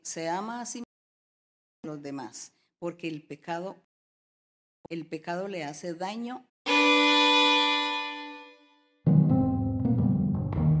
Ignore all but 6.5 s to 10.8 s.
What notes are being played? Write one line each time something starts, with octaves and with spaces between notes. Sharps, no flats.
D4 B4
D#3 F#3 G#3 B3
E1 G#2 B2 C4
A#2 A#3 B3
F2 B2 D3 G3
G1
D#2 D#3 A#3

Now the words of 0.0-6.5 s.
se ama a sí mismo a los demás, porque el pecado el pecado le hace daño